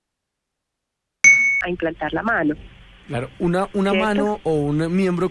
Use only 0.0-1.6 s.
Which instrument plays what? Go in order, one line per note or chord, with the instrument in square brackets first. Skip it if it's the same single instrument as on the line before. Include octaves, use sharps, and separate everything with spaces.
[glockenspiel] C#7